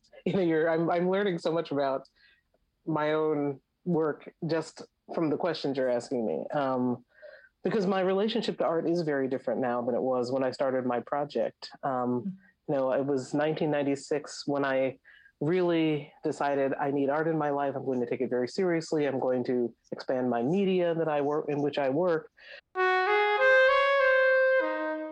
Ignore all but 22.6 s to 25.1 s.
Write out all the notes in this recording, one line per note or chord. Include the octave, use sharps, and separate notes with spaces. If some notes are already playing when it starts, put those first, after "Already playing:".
F#4
G#4
C5
C#5
C5
D#4